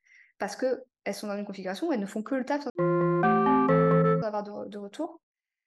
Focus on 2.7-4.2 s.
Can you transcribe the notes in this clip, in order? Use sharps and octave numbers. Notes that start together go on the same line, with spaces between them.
E3 F4
E3
A3 G4
C4
E3 A4
E3
A4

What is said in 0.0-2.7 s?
parce que elles sont dans une configuration où elles ne font que le taf sans